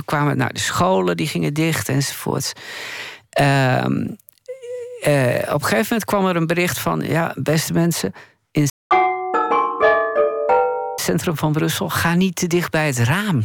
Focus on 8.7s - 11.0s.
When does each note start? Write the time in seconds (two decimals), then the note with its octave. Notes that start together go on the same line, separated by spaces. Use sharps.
8.91 F#4 F#5 G#5 D6
9.34 D#4 A#4 A5 E6
9.50 D4 A#4 G#5 C6 C#6
9.80 G#4 A4 D#5 E5 G#5
10.16 A4 D5
10.49 B4 G5 A#5